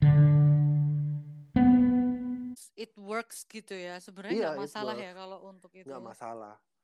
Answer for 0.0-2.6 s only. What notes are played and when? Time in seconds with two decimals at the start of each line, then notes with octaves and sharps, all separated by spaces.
0.02 D3
1.56 B3